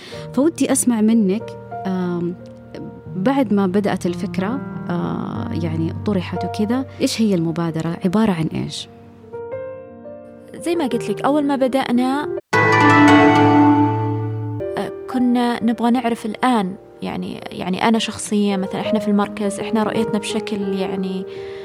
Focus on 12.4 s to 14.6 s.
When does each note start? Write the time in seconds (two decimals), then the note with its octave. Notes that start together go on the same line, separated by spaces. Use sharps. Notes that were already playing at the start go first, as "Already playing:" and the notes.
12.53 A2 B4
12.72 D5
12.80 D4
12.90 E5
13.08 A2 F#5
13.35 D4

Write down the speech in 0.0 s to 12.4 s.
فودي أسمع منك بعد ما بدأت الفكرة آه، يعني طرحت وكذا إيش هي المبادرة؟ عبارة عن إيش؟ زي ما قلت لك أول ما بدأنا